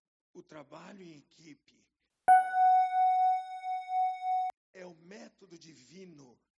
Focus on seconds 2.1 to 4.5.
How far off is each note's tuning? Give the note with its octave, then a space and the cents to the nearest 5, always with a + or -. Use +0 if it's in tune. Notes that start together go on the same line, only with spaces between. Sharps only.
F#5 +5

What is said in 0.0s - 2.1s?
o trabalho em equipe